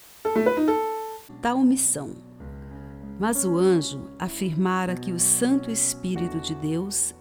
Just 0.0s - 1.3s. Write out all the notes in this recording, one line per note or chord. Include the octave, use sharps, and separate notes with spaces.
A4
A3
B4
D#4
A4